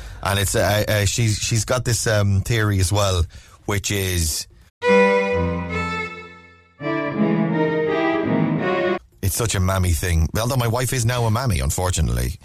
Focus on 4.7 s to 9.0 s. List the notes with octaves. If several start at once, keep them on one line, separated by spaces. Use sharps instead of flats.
G3 B4
F2
A4
D3 E4 D5
C#3 E3 G#3 A3
D#4 A#4
E4 G4 G#4
A#2 D#3 E3 G#3 C4
G3 F4 F#4 C#5 D#5